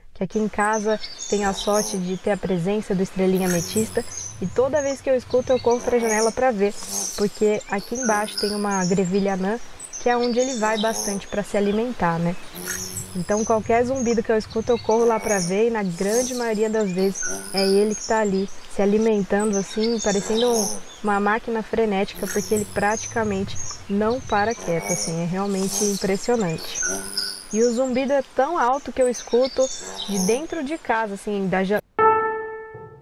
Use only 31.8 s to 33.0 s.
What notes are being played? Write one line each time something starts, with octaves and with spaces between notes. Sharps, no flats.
A4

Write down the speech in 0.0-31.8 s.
que aqui em casa tem a sorte de ter a presença do estrelinha ametista, e toda vez que eu escuto eu corro para a janela para ver, porque aqui embaixo tem uma grevilha anã, que é onde ele vai bastante para se alimentar, né? Então qualquer zumbido que eu escuto eu corro lá para ver e na grande maioria das vezes é ele que está ali se alimentando assim, parecendo uma máquina frenética, porque ele praticamente não para quieto, assim, é realmente impressionante. E o zumbido é tão alto que eu escuto de dentro de casa, assim, da,